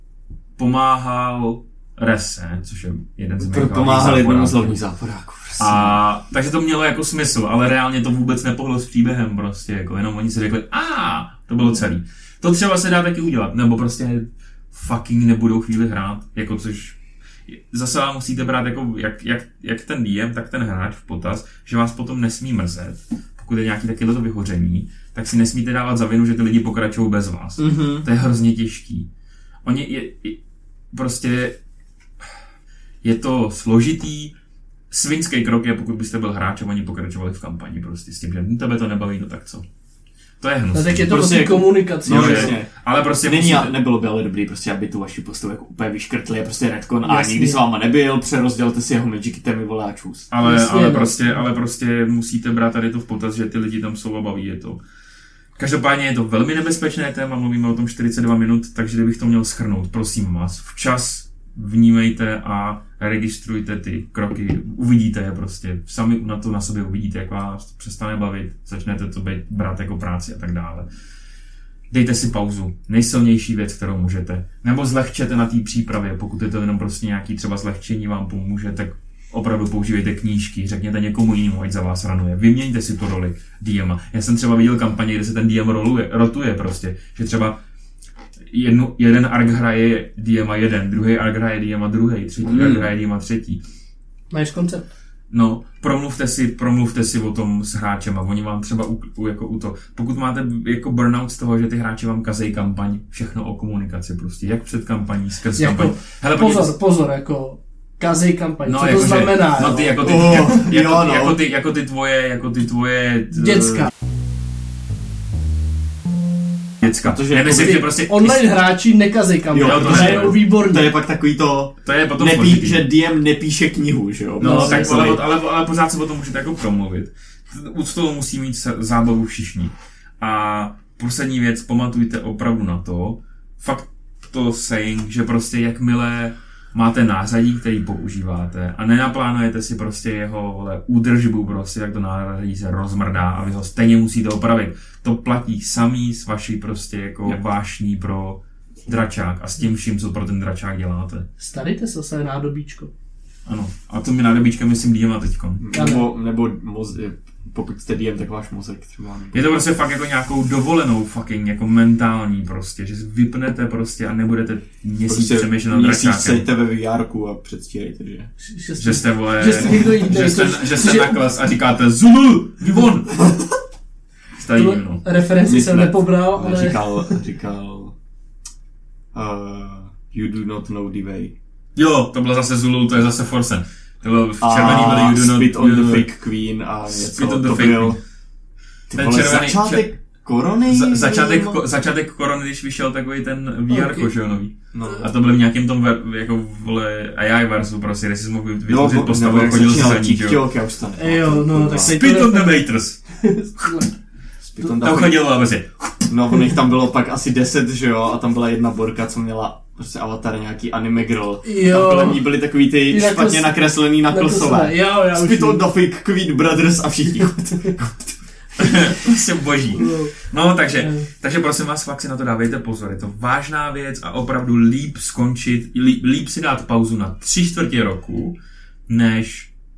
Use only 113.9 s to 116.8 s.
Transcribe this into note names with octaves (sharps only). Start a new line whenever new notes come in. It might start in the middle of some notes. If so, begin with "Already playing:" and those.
B1
G#1
D#2
F3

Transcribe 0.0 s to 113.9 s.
pomáhal Rese, což je jeden z mých pomáhal jednomu z hlavních záporáků. A takže to mělo jako smysl, ale reálně to vůbec nepohlo s příběhem prostě, jako jenom oni si řekli, a to bylo celý. To třeba se dá taky udělat, nebo prostě fucking nebudou chvíli hrát, jako což zase vám musíte brát jako jak, jak, jak ten DM, tak ten hráč v potaz, že vás potom nesmí mrzet, pokud je nějaký takovéto vyhoření, tak si nesmíte dávat za vinu, že ty lidi pokračují bez vás. Mhm. To je hrozně těžký. Oni je, je, prostě je to složitý, svinský krok je, pokud byste byl hráč a oni pokračovali v kampani prostě s tím, že "Hm, tebe to nebaví, no tak co. To je No, hnusný. tak je to Prostě prostě jako- komunikaci. No, je. jasně. Ale prostě Není, musíte, a nebylo by ale dobrý prostě, aby tu vaši postavu jako úplně vyškrtli a prostě retcon a nikdy s váma nebyl, přerozdělte si jeho magicy temy vole a čus. ale, Jasně, ale, no. prostě, ale prostě musíte brát tady to v potaz, že ty lidi tam jsou a baví je to. Každopádně je to velmi nebezpečné téma, mluvíme o tom 42 minut, takže kdybych to měl schrnout, prosím vás, včas vnímejte a registrujte ty kroky, uvidíte je prostě, sami na to na sobě uvidíte, jak vás to přestane bavit, začnete to být, brát jako práci a tak dále. Dejte si pauzu, nejsilnější věc, kterou můžete. Nebo zlehčete na té přípravě, pokud je to jenom prostě nějaký třeba zlehčení vám pomůže, tak opravdu používejte knížky, řekněte někomu jinému, ať za vás ranuje. Vyměňte si tu roli DM. Já jsem třeba viděl kampaně, kde se ten DM roluje, rotuje prostě, že třeba jednu, jeden ark hraje DM jeden, druhý ark hraje DM druhý, třetí Hmm. ark hraje DM třetí. Máš koncept. No, promluvte si, promluvte si o tom s hráčem a oni vám třeba u, u, jako u to. Pokud máte jako burnout z toho, že ty hráči vám kazejí kampaň, všechno o komunikaci prostě, jak před kampaní, skrz Jako, kampaň. Hele, Pozor, pozor, jako kazej kampaň. No, Co to jakože- znamená? No jo? ty jako ty, Oh, jako, jo, no. jako, ty, jako ty tvoje, jako ty tvoje t- Děcka.